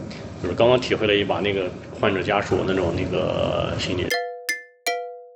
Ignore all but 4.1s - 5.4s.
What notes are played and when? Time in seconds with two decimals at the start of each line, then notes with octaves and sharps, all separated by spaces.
4.11 B4 F5 A6 C7
4.49 A6 C7
4.87 B4 F5 B6 D7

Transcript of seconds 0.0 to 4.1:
就是刚刚体会了一把那个患者家属那种那个心理。